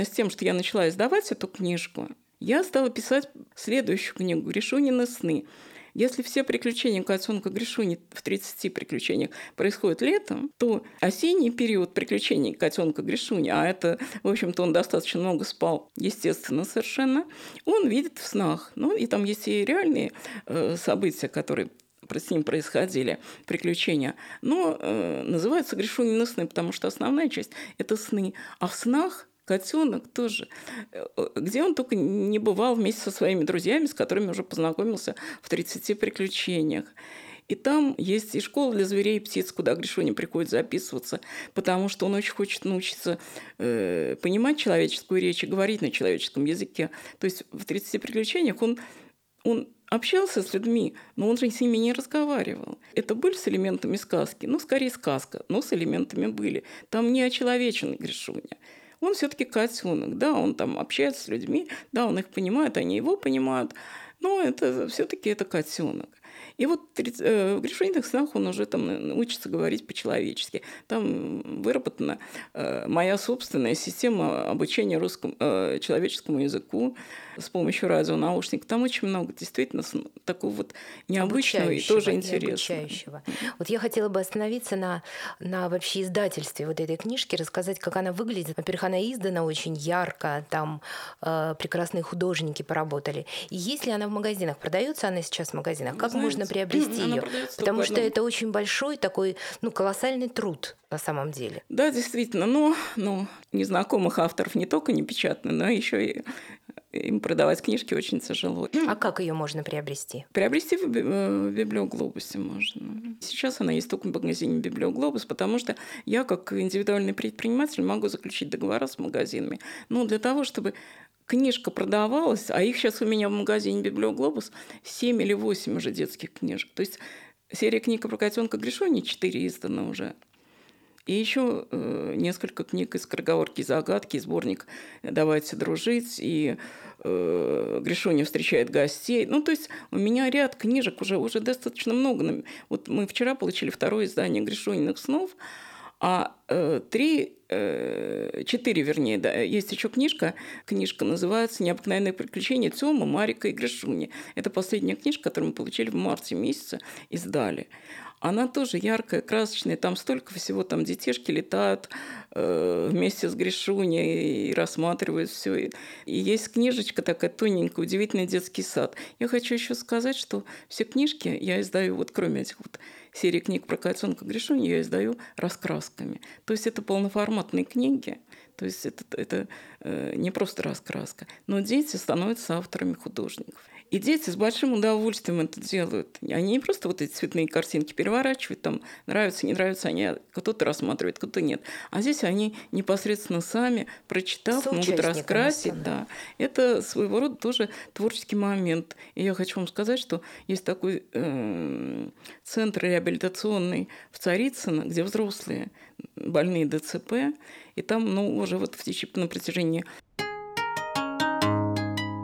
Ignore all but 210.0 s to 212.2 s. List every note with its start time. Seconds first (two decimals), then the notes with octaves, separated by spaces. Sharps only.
210.19 G#4
210.57 A#4
210.77 D#5
210.95 C#4
211.20 D#4
211.42 G#2
211.76 G#4
211.97 B5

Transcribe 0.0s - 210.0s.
с тем, что я начала издавать эту книжку, я стала писать следующую книгу «Гришунины сны». Если все приключения котенка Гришуни в 30 приключениях происходят летом, то осенний период приключений котенка Гришуни, а это, в общем-то, он достаточно много спал, естественно, совершенно, он видит в снах. Ну, и там есть и реальные э, события, которые с ним происходили приключения, но э, называются Гришунины сны, потому что основная часть– это сны. А в снах котенок тоже. Э, где он только не бывал вместе со своими друзьями, с которыми уже познакомился в 30 приключениях. И там есть и школа для зверей и птиц, куда Гришоня приходит записываться, потому что он очень хочет научиться э, понимать человеческую речь и говорить на человеческом языке. То есть в 30 приключениях он, он общался с людьми, но он же с ними не разговаривал. Это были с элементами сказки? Ну, скорее сказка, но с элементами были. Там не очеловеченный Гришуня он все-таки котенок, да, он там общается с людьми, да, он их понимает, они его понимают, но это все-таки это котенок. И вот э, в грешениях снах он уже там учится говорить по-человечески. Там выработана э, моя собственная система обучения русскому, э, человеческому языку с помощью радионаушников. Там очень много действительно такого вот необычного и тоже интересного. Вот я хотела бы остановиться на, на вообще издательстве вот этой книжки, рассказать, как она выглядит. Во-первых, она издана очень ярко, там э, прекрасные художники поработали. И если она в магазинах, продается она сейчас в магазинах, как Знаете, можно приобрести ее? Потому что это очень большой такой, ну, колоссальный труд на самом деле. Да, действительно, но ну, незнакомых авторов не только не печатно, но еще и им продавать книжки очень тяжело. А как ее можно приобрести? Приобрести в э, Библиоглобусе можно. Сейчас она есть только в магазине Библиоглобус, потому что я, как индивидуальный предприниматель, могу заключить договора с магазинами. Но для того, чтобы книжка продавалась, а их сейчас у меня в магазине «Библиоглобус» 7 или 8 уже детских книжек. То есть серия книг про котенка Гришони 4 издана уже. И еще э, несколько книг из «Скороговорки и загадки», сборник «Давайте дружить», и э, «Гришоня встречает гостей». Ну, то есть у меня ряд книжек уже, уже достаточно много. Вот мы вчера получили второе издание «Гришониных снов», а э, три, четыре, вернее, да, есть еще книжка. Книжка называется «Необыкновенные приключения Тёма, Марика и Гришуни». Это последняя книжка, которую мы получили в марте месяце, издали она тоже яркая, красочная, там столько всего, там детишки летают э, вместе с Гришуней и рассматривают все. И есть книжечка такая тоненькая, удивительный детский сад. Я хочу еще сказать, что все книжки я издаю, вот кроме этих вот серии книг про котенка Гришуни, я издаю раскрасками. То есть это полноформатные книги, то есть это, это э, не просто раскраска, но дети становятся авторами художников. И дети с большим удовольствием это делают. Они не просто вот эти цветные картинки переворачивают, там нравится, не нравится, они кто-то рассматривает, кто-то нет. А здесь они непосредственно сами, прочитав, могут раскрасить. Да. Это своего рода тоже творческий момент. И я хочу вам сказать, что есть такой э, центр реабилитационный в Царицыно, где взрослые больные ДЦП, и там, ну, уже вот в течение, на протяжении